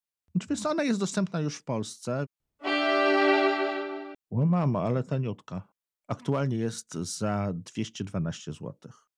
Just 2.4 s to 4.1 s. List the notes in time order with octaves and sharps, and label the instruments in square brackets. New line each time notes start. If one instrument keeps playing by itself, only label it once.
[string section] D4 G4 E5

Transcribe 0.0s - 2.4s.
Oczywiście ona jest dostępna już w Polsce.